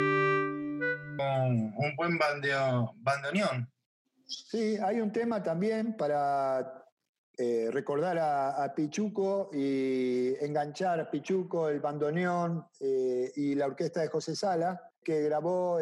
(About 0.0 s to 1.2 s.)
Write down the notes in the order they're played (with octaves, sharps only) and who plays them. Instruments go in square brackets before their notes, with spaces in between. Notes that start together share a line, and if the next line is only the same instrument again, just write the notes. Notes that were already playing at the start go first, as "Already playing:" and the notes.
Already playing: [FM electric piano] D3 D4 [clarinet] G4
[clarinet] B4